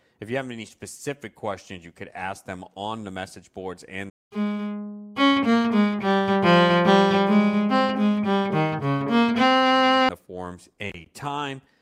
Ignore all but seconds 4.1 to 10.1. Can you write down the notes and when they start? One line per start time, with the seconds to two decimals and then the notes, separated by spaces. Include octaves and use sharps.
4.33 G#3
5.17 C#4
5.45 A#3
5.73 G#3
6.01 G3
6.44 F3
6.85 G3
7.28 G#3
7.70 C4
7.98 G#3
8.26 G3
8.53 D#3
8.81 C#3
9.10 A#3
9.37 C4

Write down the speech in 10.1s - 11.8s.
the forums anytime.